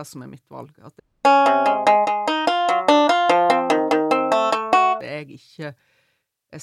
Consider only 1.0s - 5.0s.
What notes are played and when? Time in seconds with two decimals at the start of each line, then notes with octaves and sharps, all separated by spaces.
1.25 C#4
1.46 C3
1.66 G#3
1.87 G#3
2.07 G#3
2.27 D#4
2.47 F4
2.69 F#3
2.88 D4
3.09 F4
3.29 F3
3.50 C4
3.70 D#3
3.91 D#3
4.11 C4
4.32 A3
4.52 A3
4.73 F#4